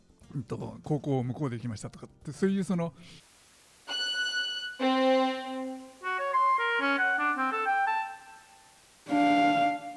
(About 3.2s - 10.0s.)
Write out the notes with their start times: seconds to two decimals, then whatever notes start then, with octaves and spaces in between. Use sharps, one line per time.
3.89 F#6
4.81 C4
6.04 F#4
6.19 C#5
6.33 C6
6.58 A#4
6.81 C#4
6.99 F#5
7.19 D4
7.37 C4
7.52 A4
7.66 G5
7.87 A5
9.09 D4 F5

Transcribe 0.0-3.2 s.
うん。と高校を向こうで行きましたとかってそういうその、